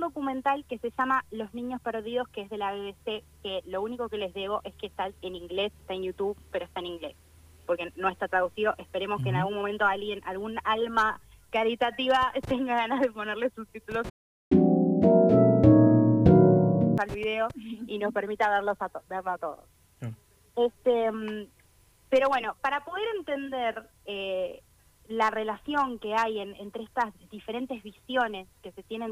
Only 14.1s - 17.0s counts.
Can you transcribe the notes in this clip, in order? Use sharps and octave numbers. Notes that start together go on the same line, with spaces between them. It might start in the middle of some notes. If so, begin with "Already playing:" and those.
F3 G3 G#3 C4 D4 F#4
F#3 A#3 E4 A#4
B2 G#3 C#4 E4 A4 E5
A#2 D#4 C#5
D#3 F#3 D4 E4 B4 F5
A#3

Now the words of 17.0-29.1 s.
al video y nos permita verlos a, verlo a todos. Este, mm, pero bueno, para poder entender eh, la relación que hay entre estas diferentes visiones que se tienen